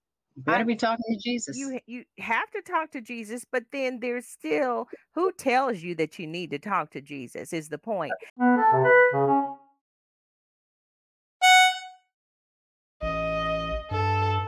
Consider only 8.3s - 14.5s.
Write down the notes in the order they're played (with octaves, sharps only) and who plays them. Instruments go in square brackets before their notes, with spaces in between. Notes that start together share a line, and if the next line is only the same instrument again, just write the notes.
[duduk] B3
A4
C3
B4
C#3
C#4
[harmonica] F#5
[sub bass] A1 [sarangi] D#5
[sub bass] G2 [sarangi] A4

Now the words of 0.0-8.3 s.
why are we talking to Jesus? You you have to talk to Jesus, but then there's still who tells you that you need to talk to Jesus is the point.